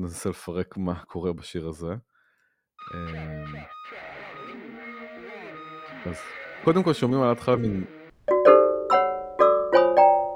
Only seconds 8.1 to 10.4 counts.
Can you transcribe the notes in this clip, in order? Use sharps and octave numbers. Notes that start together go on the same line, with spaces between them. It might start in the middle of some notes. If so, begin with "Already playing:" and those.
F#4 D5
D#4 G4 A4 A#4 C5 D5
C#5 F#5 B5 E6
F#4 A4 D5 D6 E6
F4 C5 C#5 G#5 B5 D#6
D5 G5 A#5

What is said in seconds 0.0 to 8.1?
ננסה לפרק מה קורה בשיר הזה. אז קודם כל שומעים על ההתחלה מין